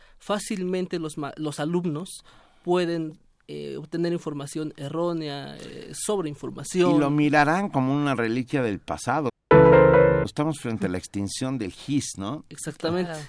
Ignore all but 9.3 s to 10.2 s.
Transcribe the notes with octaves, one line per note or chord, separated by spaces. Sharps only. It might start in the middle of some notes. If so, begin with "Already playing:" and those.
C#2 C#3 E3 A4 B4
B4
A#4 C5
B4 C#5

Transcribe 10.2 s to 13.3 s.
Estamos frente a la extinción del GIS, ¿no? Exactamente.